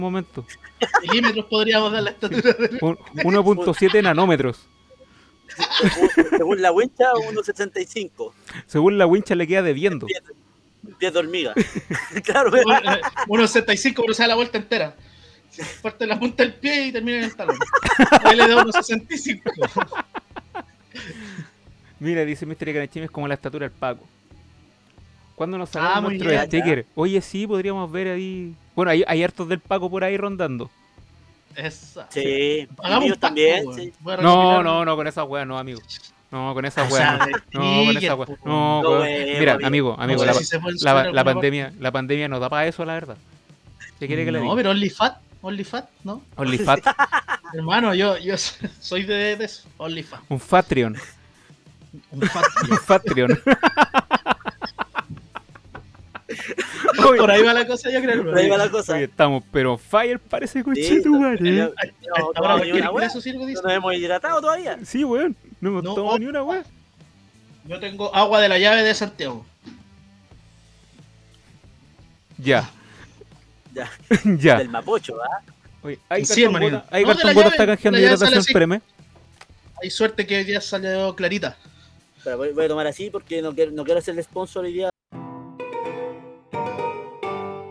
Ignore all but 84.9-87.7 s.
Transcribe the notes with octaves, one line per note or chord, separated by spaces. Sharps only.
F2 C3 E3
B4
A#4
F2 C3 E3 A4 B4
G2 D3 A#4
B4
G#4 A#4
G2 D3 G4 A4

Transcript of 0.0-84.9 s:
momentos. Milímetros podríamos dar la estatura de Un- 1.7 nanómetros. según, según la wincha, 1.75. Según la wincha le queda debiendo. Pies, pies de hormiga. claro, weón. Uno- unos 65, pero se da la vuelta entera. Parte la punta del pie y termina en el talón. Ahí le da unos 65. Mira, dice Mr. Kanechimi, es como la estatura del Paco. ¿Cuándo nos sacamos Ah, nuestro bien, sticker? Oye, sí, podríamos ver ahí. Bueno, hay, hay hartos del Paco por ahí rondando. Esa. Sí, pack, también. sí. No, no, no, con esa wea no, amigo. No, con esa wea sea, no. No, con esa wea. po, No, No, Mira, amigo. amigo, No sé la, si parte. pandemia, la pandemia nos da para eso, la verdad. ¿Qué quiere que le No, diga? pero OnlyFat, OnlyFat, ¿no? OnlyFat, Hermano, yo, yo soy de, de eso, OnlyFat. un Patreon, Un fat. un Patreon. Por ahí va la cosa, yo creo. Por ahí va la cosa. Oye, estamos, pero fire parece Sí, coche tu madre. no, hemos hidratado todavía. Sí, weón. No hemos No, tomado oh. ni una wea. Yo tengo agua de la llave de Santiago. Ya, Ya, ya. del Mapocho, ¿ah? Oye, hay Sí, cartón gota, hay No, cartón está canjeando hidratación, espérame. Hay suerte que hoy día salió clarita. Pero voy, voy a tomar así porque no quiero, no quiero hacerle sponsor hoy día